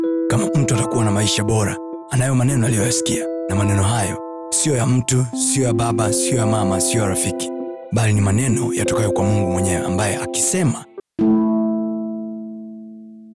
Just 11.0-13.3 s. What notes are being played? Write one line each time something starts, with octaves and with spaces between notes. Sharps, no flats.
A3 E4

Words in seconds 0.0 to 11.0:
kama mtu atakuwa na maisha bora anayo maneno aliyoyasikia. Na maneno hayo siyo ya mtu siyo ya baba siyo ya mama siyo ya rafiki. Bali ni maneno yatokayo kwa mungu mwenyewe ambaye akisema